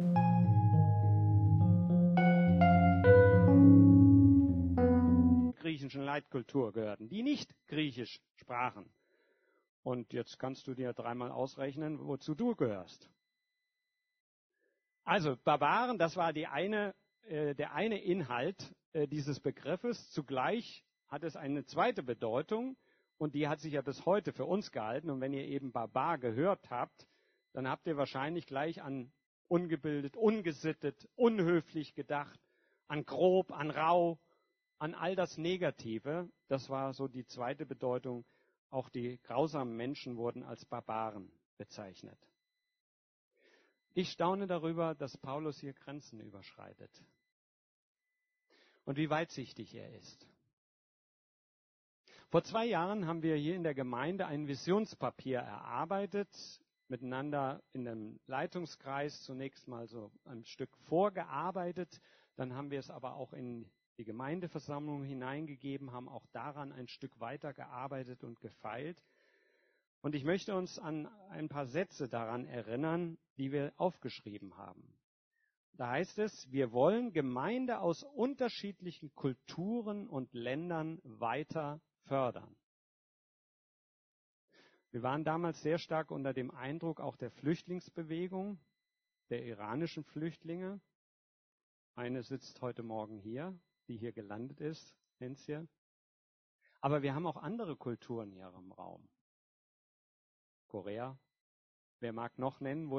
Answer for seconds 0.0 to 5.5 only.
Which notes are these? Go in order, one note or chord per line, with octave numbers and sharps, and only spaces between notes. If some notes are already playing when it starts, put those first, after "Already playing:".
Already playing: F3
A#2 G#5
G#2
D#3
G#2
F#2
F3
F3
F3 F#5
F#2
F5
F#2
G#2 B4
F3
C#4
G#2
F2
F2
F2
F2 B3
F2